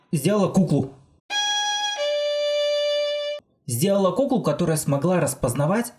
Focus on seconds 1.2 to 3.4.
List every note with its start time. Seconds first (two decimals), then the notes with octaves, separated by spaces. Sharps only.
1.30 G#5
1.98 D5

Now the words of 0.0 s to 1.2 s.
сделала куклу.